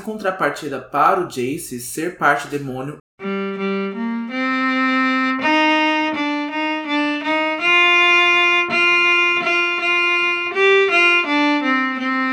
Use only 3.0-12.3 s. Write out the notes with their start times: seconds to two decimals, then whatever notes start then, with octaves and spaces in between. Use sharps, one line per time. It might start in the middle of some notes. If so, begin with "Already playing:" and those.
3.21 G3
3.58 G3
3.95 A#3
4.31 C4
5.41 D#4
6.15 D4
6.51 D#4
6.87 D4
7.23 D#4
7.61 F4
8.71 F4
9.43 F4
9.80 F4
10.53 G4
10.91 F4
11.26 D4
11.63 C4
11.99 C4